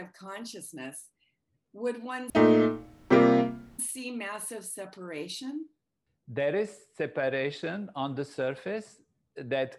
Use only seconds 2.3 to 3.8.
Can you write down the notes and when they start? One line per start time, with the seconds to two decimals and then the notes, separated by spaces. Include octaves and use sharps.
2.35 A#2 A3 D#4
3.10 C3 G3 A#3 F4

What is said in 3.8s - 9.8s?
see massive separation? There is separation on the surface that